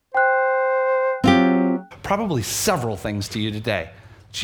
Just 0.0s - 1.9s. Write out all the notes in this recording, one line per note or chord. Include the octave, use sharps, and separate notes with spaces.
C5 G5 F#6
F#3 C4 F4 G4